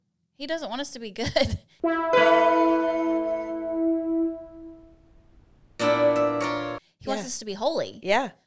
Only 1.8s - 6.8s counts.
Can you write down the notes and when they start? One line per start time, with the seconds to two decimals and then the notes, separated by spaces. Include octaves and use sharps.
1.84 E4
2.13 A3 B4
5.79 A#2 B3 D4 E4 G5
6.16 E5
6.40 F4 A#4 C#5